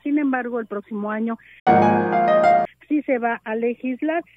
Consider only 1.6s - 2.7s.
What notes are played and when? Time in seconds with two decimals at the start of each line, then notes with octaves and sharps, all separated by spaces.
1.67 G#1 G#2 F3 A#3 D#4 F#5
1.82 G#5
2.12 F5
2.28 D#5
2.44 F5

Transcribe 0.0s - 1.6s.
Sin embargo, el próximo año